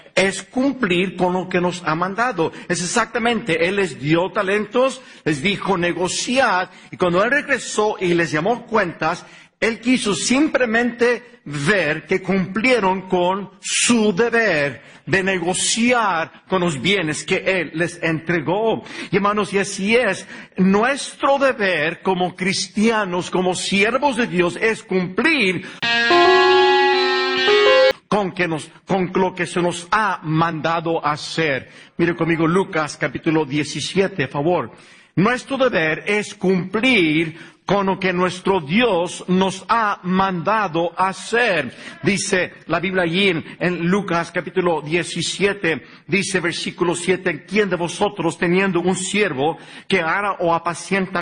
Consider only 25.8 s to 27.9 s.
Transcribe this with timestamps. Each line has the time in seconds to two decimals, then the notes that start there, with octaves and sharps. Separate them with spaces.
25.84 A#3
26.10 C#4 F4
26.25 F#4
26.93 C4
27.37 C4
27.48 C#4 G#4
27.66 C5